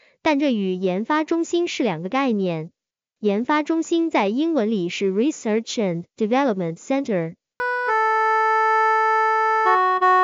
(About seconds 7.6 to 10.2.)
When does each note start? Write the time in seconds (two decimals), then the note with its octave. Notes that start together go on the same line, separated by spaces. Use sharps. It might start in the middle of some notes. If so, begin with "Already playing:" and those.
Already playing: B4
7.87 A4
9.66 F#4
10.01 F#4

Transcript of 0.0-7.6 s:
但这与研发中心是两个概念。研发中心在英文里是 Research and Development Center。